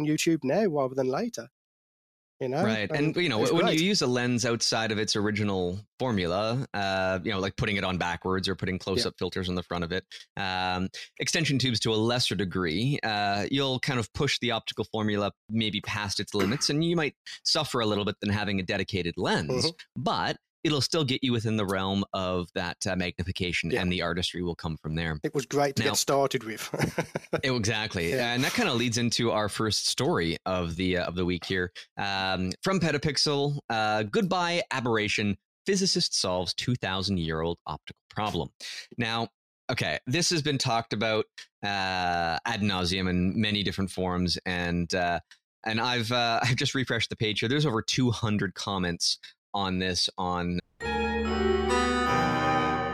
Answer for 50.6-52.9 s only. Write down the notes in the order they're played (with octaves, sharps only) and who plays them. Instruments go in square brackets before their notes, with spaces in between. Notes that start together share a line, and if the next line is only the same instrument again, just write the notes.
[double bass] D2 [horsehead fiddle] A#4 G#5 [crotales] A#6
[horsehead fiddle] F#4 G4 [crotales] E6
[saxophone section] B3 [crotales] D#6 A6 C#7
[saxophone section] D#2 [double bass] B2 F3 [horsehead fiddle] C#5 G5 [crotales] F#7